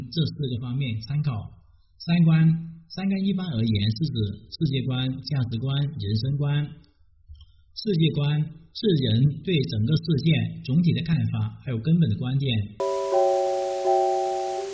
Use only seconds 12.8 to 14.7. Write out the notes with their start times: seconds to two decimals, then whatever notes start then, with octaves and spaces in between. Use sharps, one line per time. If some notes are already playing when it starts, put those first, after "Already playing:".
Already playing: G4 C#5 E5 B5
13.12 F#4 C#5 E5 G5
13.85 F#4 C#5 E5 G5
14.57 G4